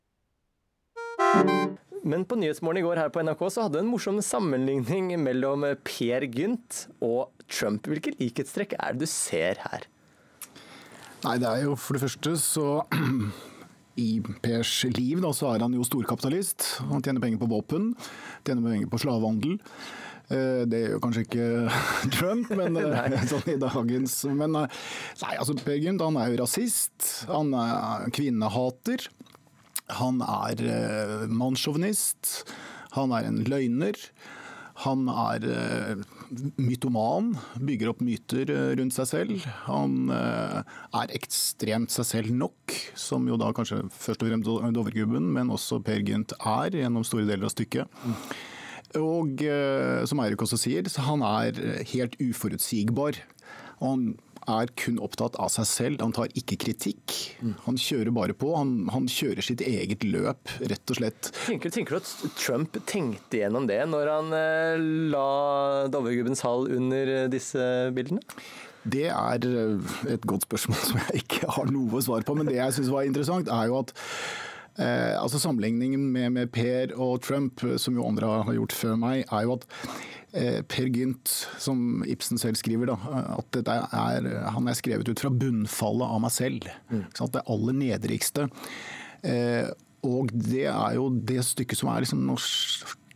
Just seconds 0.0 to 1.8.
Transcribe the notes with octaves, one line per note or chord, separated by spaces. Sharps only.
A#4
F4 G4 E5
D3 F#3 G3
G5 C6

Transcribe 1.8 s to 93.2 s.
Men på Nyhetsmorgen i går her på NRK så hadde du en morsom sammenligning mellom Per Gynt og Trump. Hvilke likhetstrekk er det du ser her? Nei, det er jo for det første så i Pers liv da, så er han jo storkapitalist. Han tjener penger på våpen, tjener penger på slavehandel. Eh, det gjør kanskje ikke Trump, men eh, sånn i dagens Men eh, nei, altså Per Gynt han er jo rasist. Han er kvinnehater. Han er mannssjåvinist. Han er en løgner. Han er mytoman, bygger opp myter rundt seg selv. Han er ekstremt seg selv nok, som jo da kanskje først og fremst Dovregubben, men også Per Gynt er gjennom store deler av stykket. Og som Eirik også sier, han er helt uforutsigbar. Og han er kun opptatt av seg selv. Han tar ikke kritikk. Han kjører bare på. Han, han kjører sitt eget løp, rett og slett. Tenker, tenker, du at Trump tenkte gjennom det når han eh, la Dovregubbens hall under disse bildene? Det er et godt spørsmål som jeg ikke har noe svar på. Men det jeg syns var interessant, er jo at Eh, altså Sammenligningen med, med, Per og Trump, som jo andre har gjort før meg, er jo at eh, Per Gynt, som Ibsen selv skriver, da, at er, han er skrevet ut fra bunnfallet av meg selv. Mm. Det aller nedrigste. Eh, og det er jo det stykket som er liksom norsk